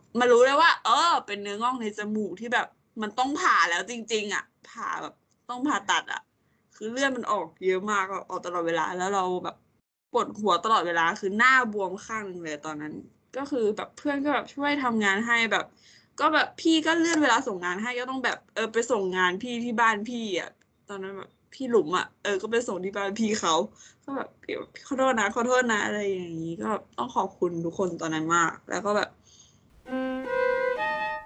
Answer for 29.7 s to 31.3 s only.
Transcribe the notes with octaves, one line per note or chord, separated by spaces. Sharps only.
C4
B4 C5
D#5 A5